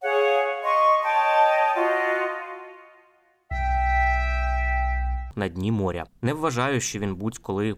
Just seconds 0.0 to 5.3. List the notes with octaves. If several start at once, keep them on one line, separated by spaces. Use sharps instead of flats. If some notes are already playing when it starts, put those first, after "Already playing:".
G#4 C#5 F5 F#5
D#5 C6 C#6
C#5 D#5 G5 A5
F4 F#4 D#5
B1 E5 G5